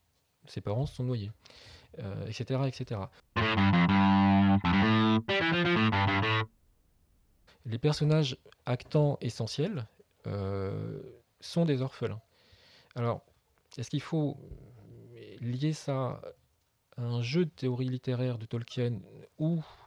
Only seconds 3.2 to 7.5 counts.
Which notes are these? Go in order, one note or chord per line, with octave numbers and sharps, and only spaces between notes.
A#2
A2
G2
F2
G2
F2
G2
A2
G3
E3
F3
F3
A2
G2
G2
A2